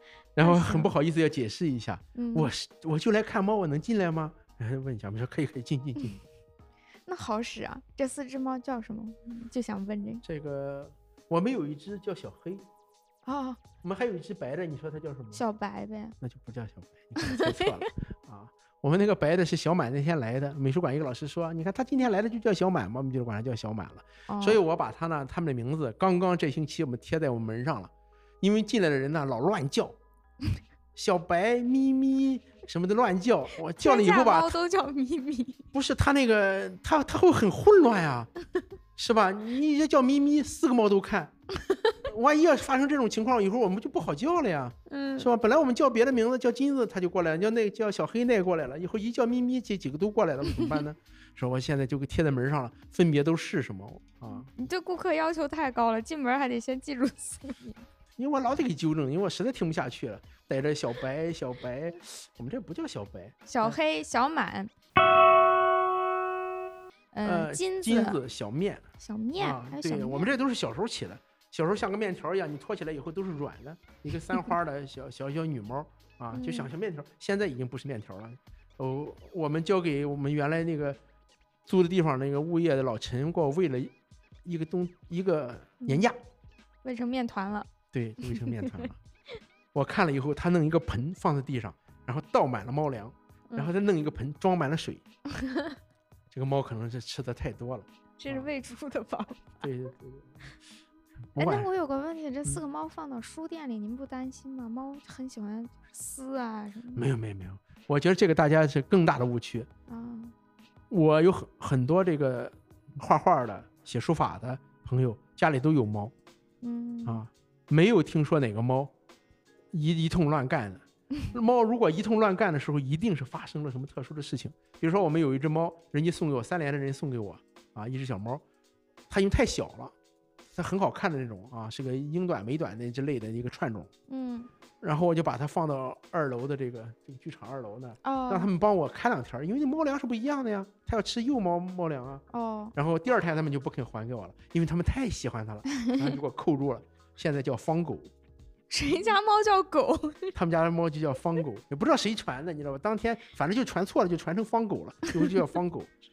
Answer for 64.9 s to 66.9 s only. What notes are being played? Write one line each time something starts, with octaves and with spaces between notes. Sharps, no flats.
F#4 E5